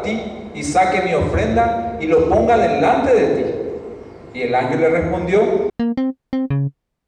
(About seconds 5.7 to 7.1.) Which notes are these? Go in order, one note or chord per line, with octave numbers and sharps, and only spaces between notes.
A#3
C4
C4
C#3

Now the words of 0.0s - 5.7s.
ti y saque mi ofrenda y lo ponga delante de ti. Y el ángel le respondió,